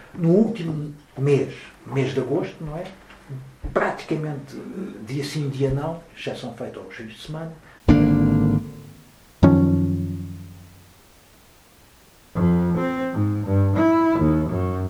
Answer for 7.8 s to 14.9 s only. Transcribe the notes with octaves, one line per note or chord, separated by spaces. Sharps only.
G#1 D3 A#3 D4
F#2 D#3 F3 C#4
F2
C4
G#2
G2
E4
D#2
F#2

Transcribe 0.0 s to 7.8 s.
no último mês, mês de agosto, não é? Praticamente dia sim, dia não, exceção feita aos fins de semana,